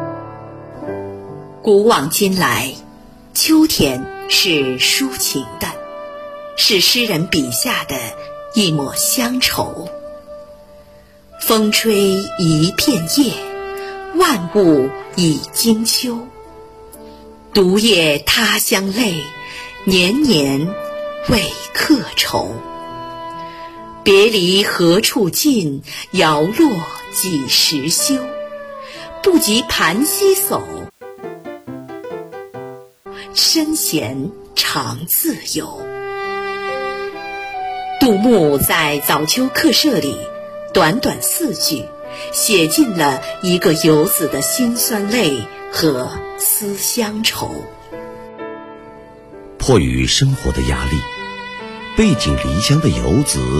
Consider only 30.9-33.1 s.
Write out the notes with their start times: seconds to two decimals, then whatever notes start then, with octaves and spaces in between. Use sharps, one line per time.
31.01 G4 B4
31.18 G4
31.23 E3 F4 A4
31.45 D4 F4
31.67 C3 C4 E4
31.88 E4 G4
32.04 B4
32.10 E3 F4 A4
32.32 G4 B4
32.54 C3 G4 B4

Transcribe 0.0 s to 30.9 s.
古往今来，秋天是抒情的，是诗人笔下的一抹乡愁。风吹一片叶，万物已惊秋。独夜他乡泪，年年为客愁。别离何处尽，摇落几时休？不及盘膝叟，